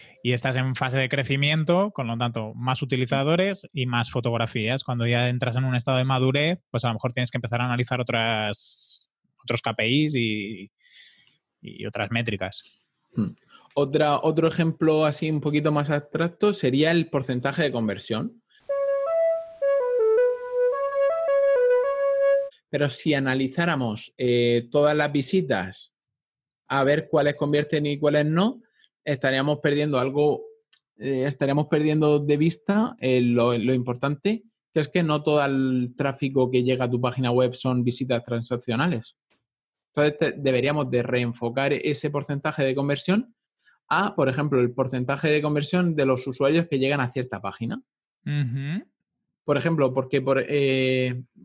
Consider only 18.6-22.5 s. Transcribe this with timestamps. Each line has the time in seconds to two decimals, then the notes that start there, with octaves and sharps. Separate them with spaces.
18.69 C#5
18.87 C#5
19.06 E5
19.62 C#5
19.80 B4
19.99 A4
20.17 B4
20.72 C#5
20.91 C#5
21.10 E5
21.28 C#5
21.42 C#5
21.56 B4
21.69 B4
21.84 C#5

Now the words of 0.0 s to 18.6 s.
y estás en fase de crecimiento, con lo tanto, más utilizadores y más fotografías. Cuando ya entras en un estado de madurez, pues a lo mejor tienes que empezar a analizar otras, otros KPIs y, otras métricas. Hmm. Otra, otro ejemplo así un poquito más abstracto sería el porcentaje de conversión.